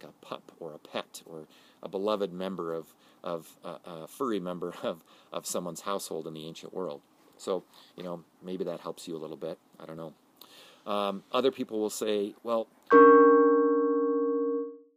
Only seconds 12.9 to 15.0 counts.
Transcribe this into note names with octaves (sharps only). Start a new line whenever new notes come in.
C#4 D4 A#4 C#6 G6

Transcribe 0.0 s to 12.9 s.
a pup or a pet or a beloved member of of uh, a furry member of of someone's household in the ancient world. So you know maybe that helps you a little bit. I don't know. Um, other people will say, well,